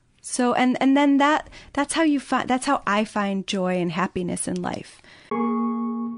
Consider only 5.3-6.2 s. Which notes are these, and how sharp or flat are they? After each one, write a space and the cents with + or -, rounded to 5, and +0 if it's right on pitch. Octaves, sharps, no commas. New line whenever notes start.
A#3 +0 G#4 +0 C#6 -5